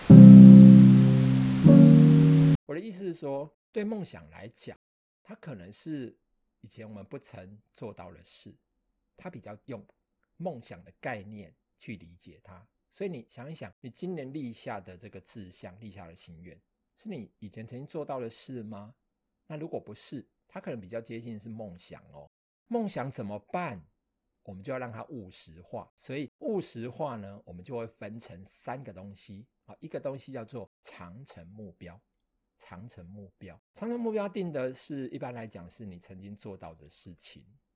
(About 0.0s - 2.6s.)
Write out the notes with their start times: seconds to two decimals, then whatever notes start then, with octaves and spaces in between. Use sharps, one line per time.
0.10 C3 E3 G3 C4
1.64 D#3 F#3 A#3 C#4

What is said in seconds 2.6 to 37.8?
我的意思是说。对梦想来讲，它可能是以前我们不曾做到的事，它比较用梦想的概念去理解它。所以你想一想，你今年立下的这个志向、立下的心愿，是你以前曾经做到的事吗？那如果不是，它可能比较接近是梦想哦。梦想怎么办？我们就要让它务实化。所以务实化呢，我们就会分成三个东西啊，一个东西叫做长程目标。长程目标，长程目标定的是一般来讲是你曾经做到的事情，